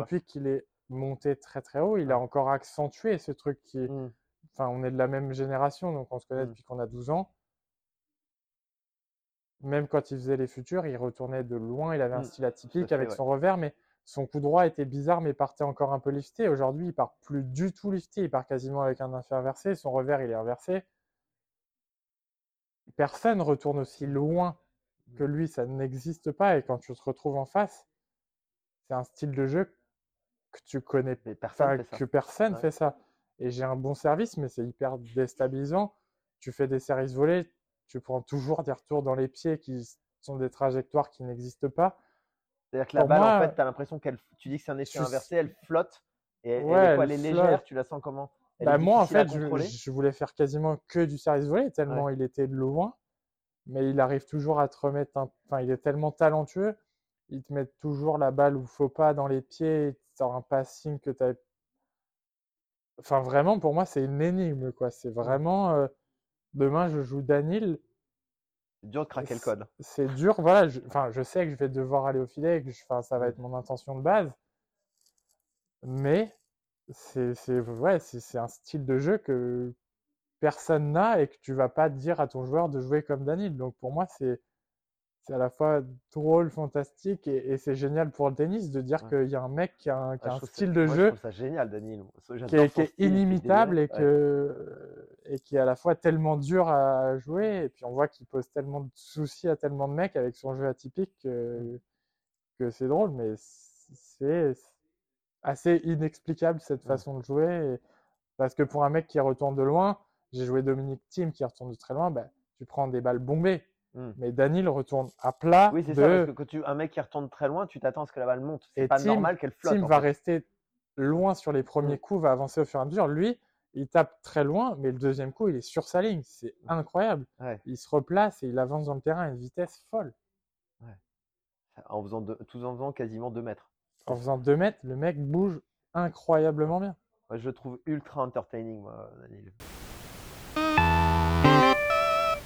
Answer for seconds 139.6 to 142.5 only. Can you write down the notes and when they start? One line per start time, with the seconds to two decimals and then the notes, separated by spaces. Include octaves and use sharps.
140.56 D#4
140.78 E2 A5
141.44 D3 C4 G4
141.63 D5
141.90 E5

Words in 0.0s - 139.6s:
depuis qu'il est monté très très haut, il a encore accentué ce truc qui. Mm. Enfin, on est de la même génération, donc on se connaît Mm. depuis qu'on a 12 ans. Même quand il faisait les futurs, il retournait de loin, il avait un Mm. style atypique avec ouais. son revers, mais son coup droit était bizarre, mais partait encore un peu lifté. Aujourd'hui, il part plus du tout lifté, il part quasiment avec un inversé, son revers, il est inversé. Personne retourne aussi loin que lui, ça n'existe pas, et quand tu te retrouves en face, c'est un style de jeu que tu connais Mais personne que personne Ouais. fait ça. Et j'ai un bon service, mais c'est hyper déstabilisant. Tu fais des services volés, tu prends toujours des retours dans les pieds qui sont des trajectoires qui n'existent pas. C'est-à-dire que la Pour balle, moi, en fait, t'as l'impression qu'elle, tu dis que c'est un effet inversé, elle flotte. Et elle, Ouais, elle est quoi, elle est flotte. légère, tu la sens comment? Elle Bah, moi, en fait, je, je voulais faire quasiment que du service volé, tellement il était de loin. Mais il arrive toujours à te remettre un, enfin, il est tellement talentueux. Il te met toujours la balle où faut pas dans les pieds, il sort un passing que t'avais Enfin, vraiment, pour moi, c'est une énigme, quoi. C'est vraiment, euh, demain, je joue Danil. C'est dur de craquer le code. c'est dur. Voilà, je, enfin, je sais que je vais devoir aller au filet, et que je, enfin, ça va être mon intention de base. Mais c'est, ouais, c'est, un style de jeu que personne n'a et que tu vas pas dire à ton joueur de jouer comme Daniel. Donc pour moi, c'est, c'est à la fois drôle, fantastique et, et c'est génial pour le tennis de dire Ouais. qu'il y a un mec qui a un, qui Ah, un ça- style de moi, Je jeu trouve ça génial, Daniel. qui est, qui est inimitable et que et qui est à la fois tellement dur à jouer et puis on voit qu'il pose tellement de soucis à tellement de mecs avec son jeu atypique que, que c'est drôle mais c'est assez inexplicable cette Ouais. façon de jouer et- parce que pour un mec qui retourne de loin j'ai joué Dominique Thiem qui retourne de très loin bah, tu prends des balles bombées Hmm. mais Daniel retourne à plat Oui, c'est de ça, parce que quand tu, un mec qui retourne très loin, tu t'attends à ce que la balle monte. C'est pas Tim- normal qu'elle flotte. Tim en va fait. rester loin sur les premiers Mm. coups, va avancer au fur et à mesure. Lui, il tape très loin, mais le deuxième coup, il est sur sa ligne. C'est incroyable. Ouais. Il se replace et il avance dans le terrain à une vitesse folle. En faisant, deux- tout en faisant quasiment 2 mètres. En faisant deux mètres, le mec bouge incroyablement bien. Moi, je le trouve ultra entertaining, moi, Daniel.